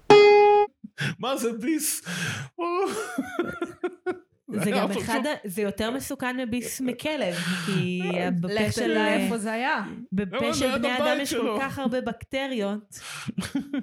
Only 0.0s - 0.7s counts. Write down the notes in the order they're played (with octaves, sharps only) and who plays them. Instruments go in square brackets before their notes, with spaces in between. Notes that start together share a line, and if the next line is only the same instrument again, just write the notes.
[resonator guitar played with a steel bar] G#4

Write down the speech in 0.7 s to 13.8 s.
מה זה ביס? או. זה גם אחד, זה יותר מסוכן מביס מכלב, כי בפה של, איפה זה היה. בפה של בני אדם יש כל. כך הרבה בקטריות.